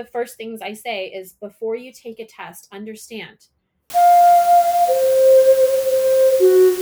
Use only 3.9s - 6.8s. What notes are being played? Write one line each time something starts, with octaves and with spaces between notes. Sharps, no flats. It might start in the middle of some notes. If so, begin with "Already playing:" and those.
F5
C5
C5
F#4